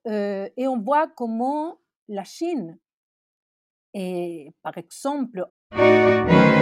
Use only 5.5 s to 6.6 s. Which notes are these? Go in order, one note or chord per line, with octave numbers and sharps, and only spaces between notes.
A2 D#4 F#4 D5
D2 D#3 F#3 C#4 B4 C5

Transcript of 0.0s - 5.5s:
euh, et on voit comment la Chine, et, par exemple,